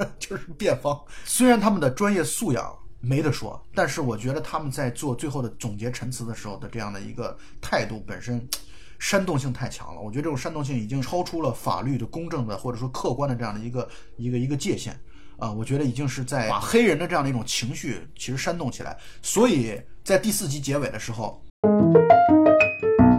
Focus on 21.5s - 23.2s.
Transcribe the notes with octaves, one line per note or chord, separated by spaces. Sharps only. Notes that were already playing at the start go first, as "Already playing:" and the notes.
G#3
E3
A#4
F5
D#4
D#5
D#7
A4
B1